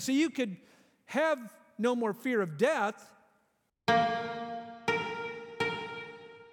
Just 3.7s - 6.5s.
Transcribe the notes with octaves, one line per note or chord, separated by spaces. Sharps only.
A#3
A#4
A#4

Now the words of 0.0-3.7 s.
So you could have no more fear of death,